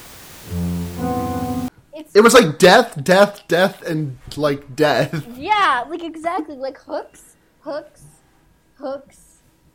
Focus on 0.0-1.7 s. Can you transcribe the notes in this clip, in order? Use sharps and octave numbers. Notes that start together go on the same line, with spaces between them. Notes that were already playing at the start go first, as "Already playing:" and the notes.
F2
G1 E2 A2 E3 B3 C4